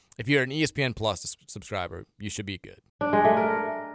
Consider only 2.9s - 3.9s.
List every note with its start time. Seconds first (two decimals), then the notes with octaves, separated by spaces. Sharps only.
3.01 D4
3.13 G#3
3.25 A3
3.37 A#4